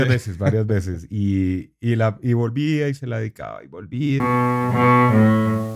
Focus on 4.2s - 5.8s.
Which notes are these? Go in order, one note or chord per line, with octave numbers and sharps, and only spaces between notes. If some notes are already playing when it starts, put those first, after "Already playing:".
Already playing: B2
B2
A2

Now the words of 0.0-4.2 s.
Sí. veces, varias veces. Y, y, la, y volvía y se la dedicaba, y volvía